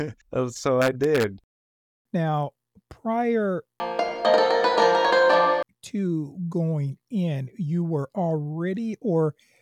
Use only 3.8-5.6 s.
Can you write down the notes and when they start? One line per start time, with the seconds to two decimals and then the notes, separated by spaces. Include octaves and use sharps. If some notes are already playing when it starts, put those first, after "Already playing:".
Already playing: F3 A#3
3.99 F5
4.25 F3 A#3 D#5
4.34 A#4
4.38 A4
4.51 A#4
4.64 B4
4.77 F3 A#3 D4 A#4
4.95 A#4
5.05 C#5
5.12 C5
5.29 F3 A#3 D4 D5